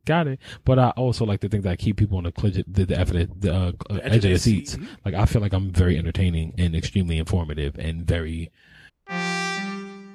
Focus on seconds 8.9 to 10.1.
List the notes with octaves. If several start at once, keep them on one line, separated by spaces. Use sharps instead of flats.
F3 G4
G3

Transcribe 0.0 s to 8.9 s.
Got it. But I also like to think that I keep people on the, cli- the, the, the, the uh, edge, of their seats. Mm-hmm. Like I feel like I'm very entertaining and extremely informative and very